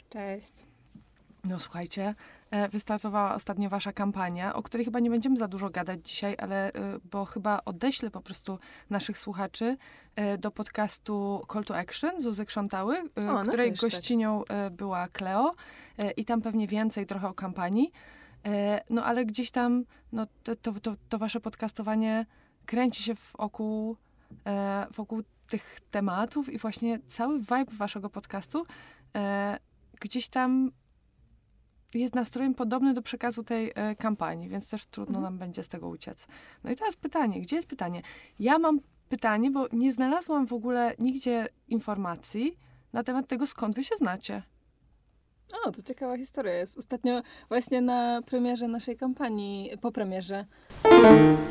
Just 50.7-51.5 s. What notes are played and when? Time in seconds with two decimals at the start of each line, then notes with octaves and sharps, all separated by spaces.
50.85 A4
50.91 F4
50.97 A#3
51.04 A3
51.10 D#3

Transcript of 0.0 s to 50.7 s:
Cześć. No słuchajcie, wystartowała ostatnio wasza kampania, o której chyba nie będziemy za dużo gadać dzisiaj, ale e, bo chyba odeślę po prostu naszych słuchaczy e, do podcastu Call to Action Zuzy Krzątały, e, O, no której tak. gościnią e, była Kleo e, i tam pewnie więcej trochę o kampanii. E, No ale gdzieś tam no, to, to, to, wasze podcastowanie kręci się wokół, e, wokół tych tematów i właśnie cały vibe waszego podcastu e, gdzieś tam jest nastrojem podobny do przekazu tej e, kampanii, więc też trudno Mhm. nam będzie z tego uciec. No i teraz pytanie, gdzie jest pytanie? Ja mam pytanie, bo nie znalazłam w ogóle nigdzie informacji na temat tego, skąd wy się znacie. O, to ciekawa historia jest. Ostatnio właśnie na premierze naszej kampanii, po premierze,